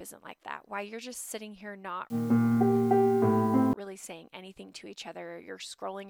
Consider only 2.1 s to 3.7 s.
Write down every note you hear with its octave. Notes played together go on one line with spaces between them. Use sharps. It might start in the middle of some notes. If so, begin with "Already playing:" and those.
Already playing: A#2 D#3
A#2
G4
G4
A2
C4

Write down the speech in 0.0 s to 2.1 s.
isn't like that, why you're just sitting here not